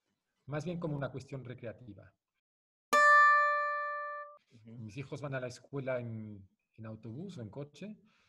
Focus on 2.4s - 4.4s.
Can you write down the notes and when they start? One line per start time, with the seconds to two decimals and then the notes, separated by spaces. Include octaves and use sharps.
2.93 D5